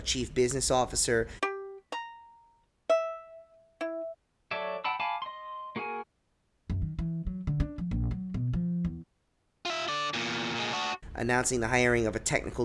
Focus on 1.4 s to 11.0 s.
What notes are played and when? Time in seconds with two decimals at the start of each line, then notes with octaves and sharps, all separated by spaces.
1.43 G4
1.92 A#5
2.90 E5
3.81 E4
4.51 F#3 A4 C#5 D5 E5
4.84 F#5 G5 A5 B5 E6
5.00 F5 G#5 A5 B5 D6
5.22 D#5 C6
5.76 A#3 F#4 G#4 A#4 G#5
6.70 F#2
6.82 D#3
6.99 E3
7.27 F#3
7.47 D3
7.60 D4
7.78 F3
7.91 A#1
8.11 F#3
8.34 B2
8.53 F3
8.85 E2
9.65 F4 E5
9.88 D3 D5
10.14 E2 A#2
10.54 A#2 G#3
10.72 D4 F#4